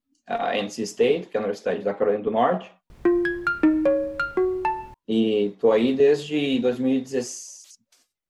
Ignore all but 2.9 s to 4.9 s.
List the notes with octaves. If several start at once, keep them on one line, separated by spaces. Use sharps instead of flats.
F4
G#6
F6
D#4
C#5
F6
F#4
A5